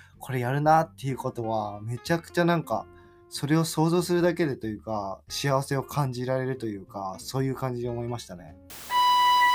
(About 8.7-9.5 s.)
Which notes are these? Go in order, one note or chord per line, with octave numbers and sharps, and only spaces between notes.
B5